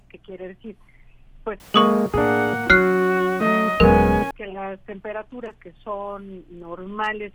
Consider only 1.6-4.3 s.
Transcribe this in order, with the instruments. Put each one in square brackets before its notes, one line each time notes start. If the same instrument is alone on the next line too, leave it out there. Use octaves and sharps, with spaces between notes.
[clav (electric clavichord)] G#3 A#3 D#5 [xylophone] C#6 D#6 F#7
[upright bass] A2 [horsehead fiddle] A#3 F#5 [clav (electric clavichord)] D4 G#4
[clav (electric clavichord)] F#3 [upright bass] C#4 [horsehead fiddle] F#4 [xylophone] F6 F#6 C7
[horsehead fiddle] F#3 D#5 [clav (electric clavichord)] A3
[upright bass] D#1 F#3 [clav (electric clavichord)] G#3 B3 [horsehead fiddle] C#4 G#5 [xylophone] A#4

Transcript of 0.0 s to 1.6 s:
que quiere decir pues